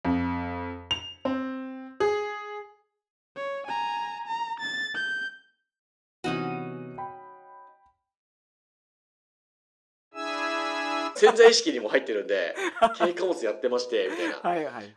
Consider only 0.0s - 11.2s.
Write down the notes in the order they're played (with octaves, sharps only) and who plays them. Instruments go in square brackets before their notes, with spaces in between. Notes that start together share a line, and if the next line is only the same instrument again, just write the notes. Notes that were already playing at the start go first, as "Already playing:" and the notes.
[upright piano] F2
F7
C4
G#4
[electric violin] C#5
G#5 A#5
A#5
A6
G6
[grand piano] C3 E3 B3 [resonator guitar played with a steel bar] C#4 D#4 F#4
[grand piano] G5 B5
[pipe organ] D4 E4 G#4 E5 G#5 E6